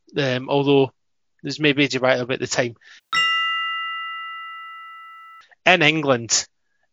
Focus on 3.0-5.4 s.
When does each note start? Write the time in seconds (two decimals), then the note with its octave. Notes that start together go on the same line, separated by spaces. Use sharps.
3.13 E6 B6 F7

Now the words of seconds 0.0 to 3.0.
Um, although there's maybe a debate about the time.